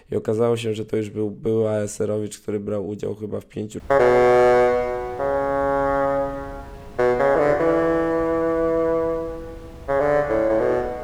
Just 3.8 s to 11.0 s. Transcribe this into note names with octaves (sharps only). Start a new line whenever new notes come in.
C#3
B2
C#3
B2
C#3
E3
D3
E3
C#3
D3
A2
A2
B2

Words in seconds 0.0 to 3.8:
I okazało się, że to już był były ASR-owicz, który brał udział chyba w pięciu